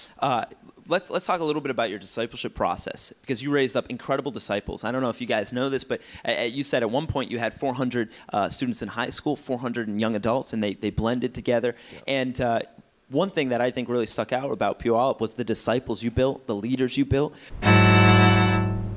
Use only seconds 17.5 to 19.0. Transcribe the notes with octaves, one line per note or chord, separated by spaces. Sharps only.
G#2 F#3 E4 F#5 A5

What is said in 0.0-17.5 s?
Uh, let's let's talk a little bit about your discipleship process because you raised up incredible disciples. I don't know if you guys know this, but uh, uh, you said at one point you had 400 uh, students in high school, 400 in young adults, and they they blended together. And uh, one thing that I think really stuck out about Puyallup was the disciples you built, the leaders you built.